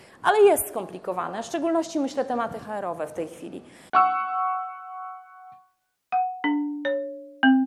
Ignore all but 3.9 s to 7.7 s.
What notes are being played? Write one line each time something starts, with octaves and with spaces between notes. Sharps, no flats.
F#5 C#6 E6
F#5
D4
C#5
C4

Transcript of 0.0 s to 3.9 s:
ale jest skomplikowane, w szczególności myślę tematy HR-owe w tej chwili.